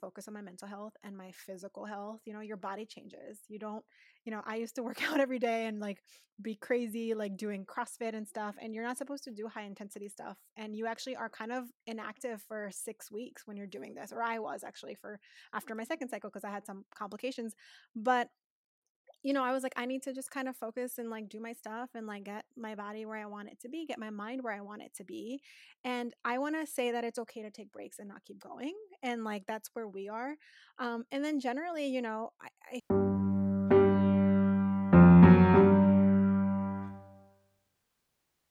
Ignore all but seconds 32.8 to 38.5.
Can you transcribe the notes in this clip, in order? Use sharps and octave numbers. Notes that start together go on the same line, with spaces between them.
G2 G3
G2 G3
F2 F3
F#2 F#3
G2 G3